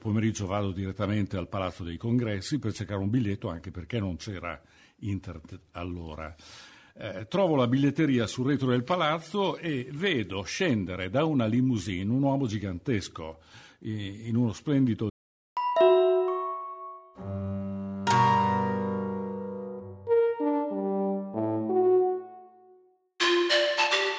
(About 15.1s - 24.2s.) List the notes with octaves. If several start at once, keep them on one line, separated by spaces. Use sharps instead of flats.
B5
F#4 E5
C#6
G2
B2 A#4
A#4
D4
G3
A2
F#4
F4
D5
A5
G4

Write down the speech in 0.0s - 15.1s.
pomeriggio vado direttamente al Palazzo dei Congressi per cercare un biglietto, anche perché non c'era internet allora. Eh, trovo la biglietteria sul retro del palazzo e vedo scendere da una limousine un uomo gigantesco in uno splendido